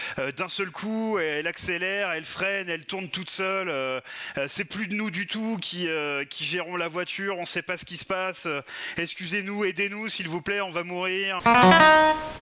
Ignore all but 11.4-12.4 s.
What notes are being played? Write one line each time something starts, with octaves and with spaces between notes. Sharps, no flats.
A#3
B3
F#3
E4
D#4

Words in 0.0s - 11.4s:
euh, d'un seul coup, elle accélère, elle freine, elle tourne toute seule. euh, euh, c'est plus de nous du tout qui euh, qui gérons la voiture, on sait pas ce qui se passe. euh, Excusez-nous, aidez-nous s'il vous plaît, on va mourir.